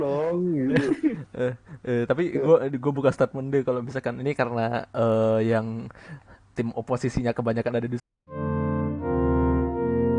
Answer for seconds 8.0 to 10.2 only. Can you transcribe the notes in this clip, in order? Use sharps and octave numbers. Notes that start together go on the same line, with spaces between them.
F2 D3 A3 D4 C5
D2 C3 F3 C4 F4 A#4
F2 C3 F3 A#3 A#4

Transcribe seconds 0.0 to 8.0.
dong. Gitu. Eh, eh, tapi gue gue buka statement deh kalau misalkan ini karena eh, yang tim oposisinya kebanyakan ada di